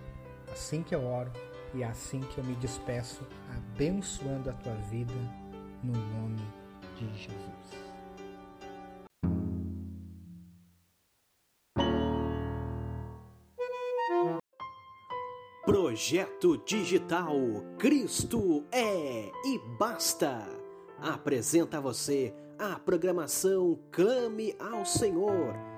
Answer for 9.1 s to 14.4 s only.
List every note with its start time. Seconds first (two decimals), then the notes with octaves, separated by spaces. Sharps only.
9.23 F2 G#2
11.76 D#1 A#2 C#4 A#5 F#7
13.59 B4
13.72 B4
13.98 A#5
14.09 F4
14.23 E3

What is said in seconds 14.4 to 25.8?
Projeto Digital Cristo é e basta. Apresenta a você a programação Clame ao Senhor.